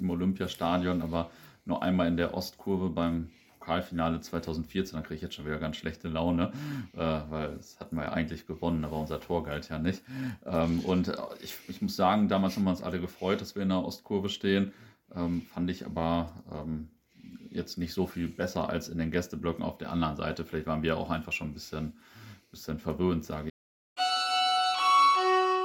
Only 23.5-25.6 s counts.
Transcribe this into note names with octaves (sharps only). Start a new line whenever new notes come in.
F#5 E6
C#6 E6
F#4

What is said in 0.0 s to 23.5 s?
im Olympiastadion, aber nur einmal in der Ostkurve beim Pokalfinale 2014, da kriege ich jetzt schon wieder ganz schlechte Laune, äh, weil das hatten wir ja eigentlich gewonnen, aber unser Tor galt ja nicht. Ähm, und äh, ich, ich muss sagen, damals haben wir uns alle gefreut, dass wir in der Ostkurve stehen. Ähm, fand ich aber ähm, jetzt nicht so viel besser als in den Gästeblöcken auf der anderen Seite. Vielleicht waren wir auch einfach schon ein bisschen, bisschen verwöhnt, sage